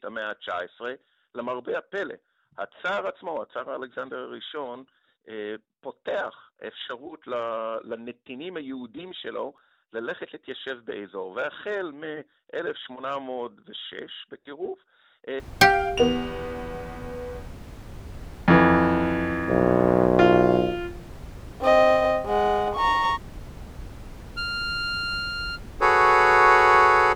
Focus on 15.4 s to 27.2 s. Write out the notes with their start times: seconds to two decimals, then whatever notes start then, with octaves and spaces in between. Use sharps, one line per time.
15.61 G4 F5 G5
15.97 E2 B3 F7
18.48 F2 E3
19.49 B1
20.19 F4
21.61 C4 D#5
22.26 G#3 F#5
22.76 A#5 C#6
24.37 F6
25.81 F#4 G#4 A4 B4 C#5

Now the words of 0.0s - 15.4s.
המאה ה-19, למרבה הפלא, הצאר עצמו, הצאר אלכסנדר הראשון, פותח אפשרות לנתינים היהודים שלו ללכת להתיישב באזור, והחל מ-1806 בקירוב